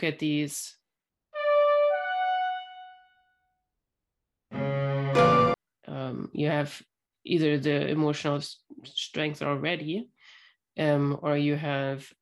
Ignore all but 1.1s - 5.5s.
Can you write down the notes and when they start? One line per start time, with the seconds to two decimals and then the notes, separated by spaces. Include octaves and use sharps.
1.34 D5
1.91 F#5
4.51 C#3
5.15 A1 A#2 F4 B4 D5 F5 D6